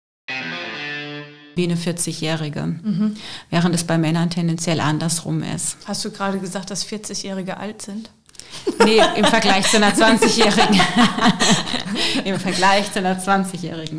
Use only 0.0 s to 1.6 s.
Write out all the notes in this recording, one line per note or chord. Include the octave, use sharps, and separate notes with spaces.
C3
E2
F3
A2
D3